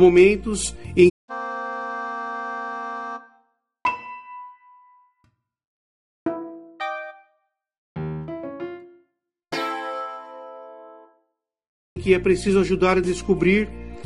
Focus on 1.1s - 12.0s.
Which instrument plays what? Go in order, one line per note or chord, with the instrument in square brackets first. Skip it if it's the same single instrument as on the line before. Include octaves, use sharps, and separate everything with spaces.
[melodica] A#3 C4 C5
[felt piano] B5 E7
[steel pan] E4
[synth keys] D#5 G5 D6
[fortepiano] D#2
E4
C#4
F4
[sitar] C4 E4 A4